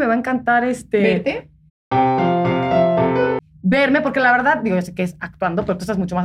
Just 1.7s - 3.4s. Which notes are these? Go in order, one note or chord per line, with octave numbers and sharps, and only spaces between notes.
C3 G5
F3 F5
C3 F5
F5
F3 E5
C3 A4
B4
A4